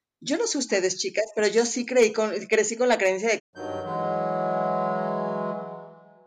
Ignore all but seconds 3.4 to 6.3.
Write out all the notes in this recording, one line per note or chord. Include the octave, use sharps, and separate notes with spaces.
G2 D#3 F#3 G6
E3 F#3 G#3